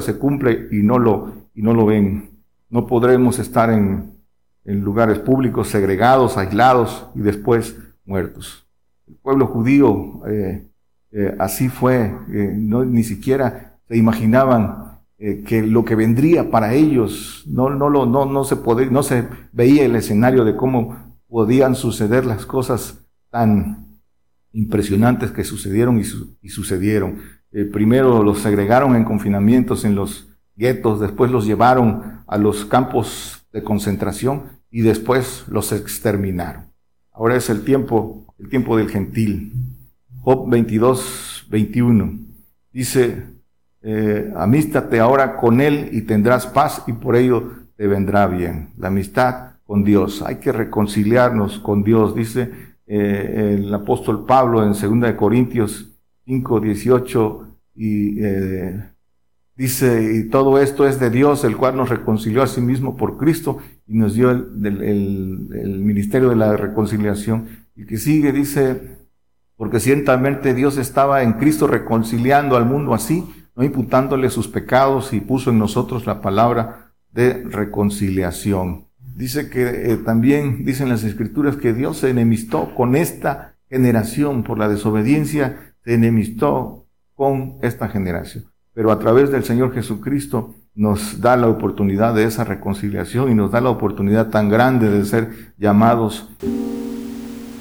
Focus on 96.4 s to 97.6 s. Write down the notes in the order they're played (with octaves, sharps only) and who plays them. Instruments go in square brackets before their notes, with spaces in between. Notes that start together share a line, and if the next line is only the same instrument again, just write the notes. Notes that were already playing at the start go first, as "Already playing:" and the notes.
[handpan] A#3 C4 C#4 G4